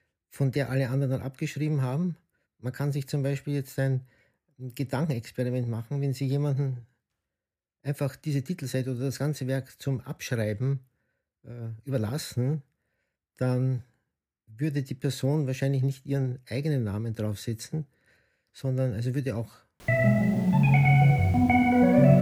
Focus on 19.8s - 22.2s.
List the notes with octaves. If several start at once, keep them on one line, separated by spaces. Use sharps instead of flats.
B2 E5
G#3
F#3
A3
C#3 A5
G#5
C#3 F#5
C#3 F#5
E3
F#2
B3
B3 F#5
B3
B4
F#3 C#5
C#3 D5
E5